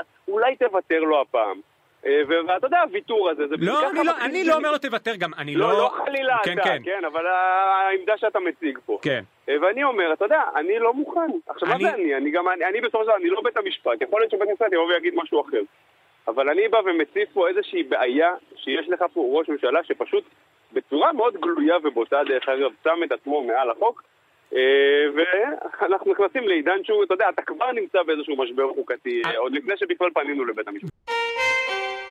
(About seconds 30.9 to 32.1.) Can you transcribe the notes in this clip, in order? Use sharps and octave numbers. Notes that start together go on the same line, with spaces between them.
A#4
C5
G4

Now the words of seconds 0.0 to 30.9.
אולי תוותר לו הפעם. אה, ואתה יודע, הוויתור הזה, זה לא, אני לא, אני לא אומר לו תוותר גם, אני לא, לא... לא חלילה כן, אתה, כן, כן, אבל העמדה שאתה מציג פה. כן. אה, ואני אומר, אתה יודע, אני לא מוכן. עכשיו, מה אני- זה אני? אני גם, אני, אני בסופו של דבר, אני לא בית המשפט. יכול להיות שבית המשפט יבוא ויגיד משהו אחר. אבל אני בא ומציף פה איזושהי בעיה שיש לך פה ראש ממשלה שפשוט בצורה מאוד גלויה ובוטה, דרך אגב, שם את עצמו מעל החוק. אה, ואנחנו נכנסים לעידן שהוא, אתה יודע, אתה כבר נמצא באיזשהו משבר חוקתי, אה. עוד לפני שבכלל פנינו לבית המשפט.